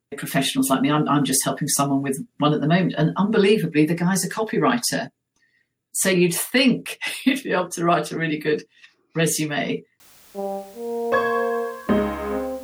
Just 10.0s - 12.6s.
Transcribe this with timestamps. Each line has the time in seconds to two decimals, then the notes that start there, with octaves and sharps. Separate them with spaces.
10.36 G3
10.76 A#3
11.12 C5 C#6 G#6
11.89 C#2 G#3 D#4 D#5
12.30 C4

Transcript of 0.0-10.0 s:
professionals like me. I'm, I'm just helping someone with one at the moment, and unbelievably, the guy's a copywriter. So you'd think you'd be able to write a really good resume,